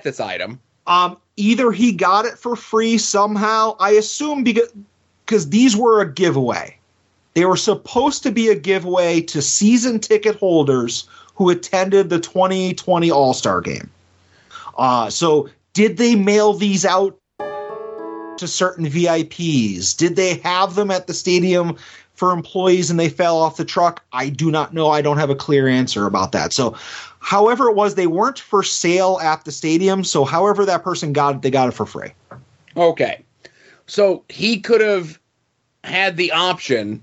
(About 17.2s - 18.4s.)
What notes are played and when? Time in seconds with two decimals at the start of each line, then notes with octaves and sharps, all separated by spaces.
17.39 G#4 D5
17.69 A3
17.98 E4